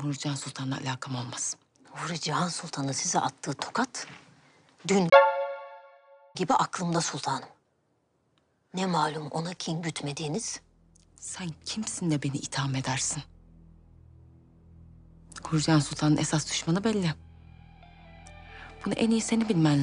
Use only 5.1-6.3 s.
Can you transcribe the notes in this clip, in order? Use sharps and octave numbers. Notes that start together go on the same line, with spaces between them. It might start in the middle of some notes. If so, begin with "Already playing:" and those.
C#5 F5 A5